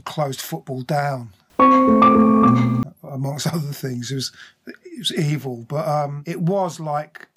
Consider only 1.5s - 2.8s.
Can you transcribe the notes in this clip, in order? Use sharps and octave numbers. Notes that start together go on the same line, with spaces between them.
C4 C#6
A3
D6
A3
B2 D6